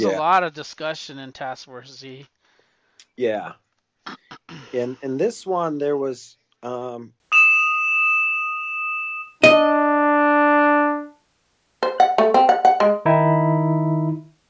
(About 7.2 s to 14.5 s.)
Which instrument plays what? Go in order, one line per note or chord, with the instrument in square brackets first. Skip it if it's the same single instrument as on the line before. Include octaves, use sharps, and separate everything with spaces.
[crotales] D#6 E7 F7
[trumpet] D4 [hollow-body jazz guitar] D#5
[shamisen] C5
F#5
A3
C4
F#5
F#5
G#3
[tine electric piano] D#3 D#4 E4